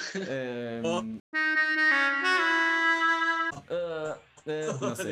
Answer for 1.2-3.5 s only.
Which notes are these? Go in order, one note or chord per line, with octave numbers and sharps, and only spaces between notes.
D#4
D#4
D#4
C#4
F#4
E4